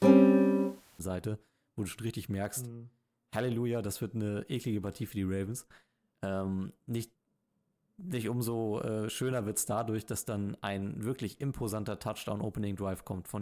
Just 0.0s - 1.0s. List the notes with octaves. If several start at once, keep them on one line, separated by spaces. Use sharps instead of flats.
G3 C4 C#4